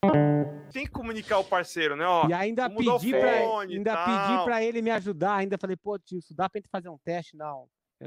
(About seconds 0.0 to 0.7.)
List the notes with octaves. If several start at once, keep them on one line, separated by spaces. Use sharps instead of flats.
G3
D#4
D3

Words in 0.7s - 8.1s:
tem que comunicar o parceiro, né? Ó, e ainda pedi para ainda pedi para ele me ajudar. Ainda falei, pô, tio, dá pra gente fazer um teste? Não, eu